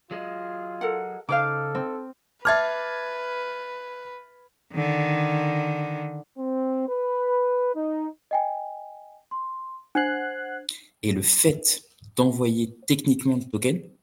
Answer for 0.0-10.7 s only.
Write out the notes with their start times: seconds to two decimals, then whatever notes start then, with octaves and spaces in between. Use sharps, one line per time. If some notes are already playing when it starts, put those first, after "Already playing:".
0.11 F#3 F4 G#4 D#5
0.81 A4 A#4 F#5
1.29 C#3 D#4 A4 C5 F5 D6 F6
1.75 C4
2.45 B4 E5 A5 D6 F6 G#6 A6
4.74 D3 D#3
6.38 C4
6.89 B4
7.75 D#4
8.31 D#5 G5 G#5
9.31 C6
9.95 D4 C5 F#5 F#6 G#6 C7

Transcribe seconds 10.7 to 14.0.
et le fait d'envoyer techniquement le token